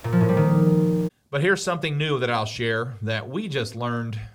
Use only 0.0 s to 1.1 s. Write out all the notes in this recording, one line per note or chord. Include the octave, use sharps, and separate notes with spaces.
A#2
F3
A2
G3
D#3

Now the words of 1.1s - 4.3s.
But here's something new that I'll share that we just learned.